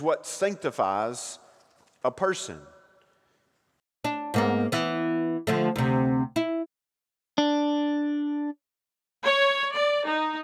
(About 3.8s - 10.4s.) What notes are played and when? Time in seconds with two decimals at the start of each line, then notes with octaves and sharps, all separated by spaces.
4.04 D4
4.34 G#2 A#3 B3
4.72 E3 B3
5.47 D3 F3 A3
5.76 D2 C3
6.36 E4
7.38 D4
9.26 C#5
9.76 D5
10.08 D#4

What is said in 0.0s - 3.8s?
what sanctifies a person.